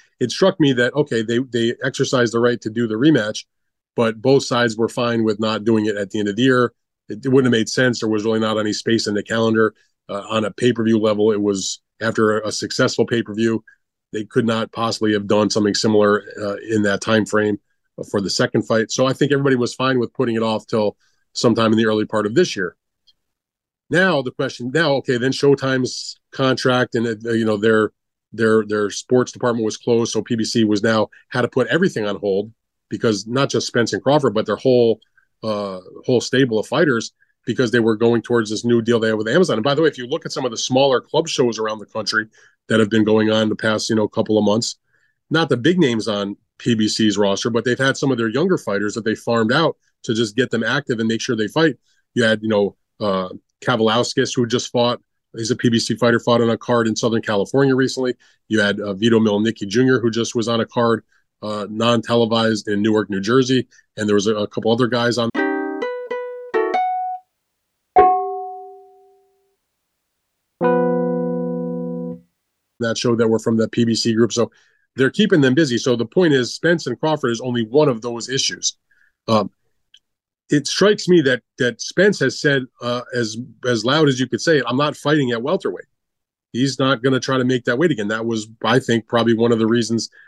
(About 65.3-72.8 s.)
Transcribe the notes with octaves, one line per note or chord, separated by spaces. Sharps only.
C#4 D#4 G4
B4
B4
E4 F#4 A4 A#4
F#5
G4 F#5
F3 B3 B4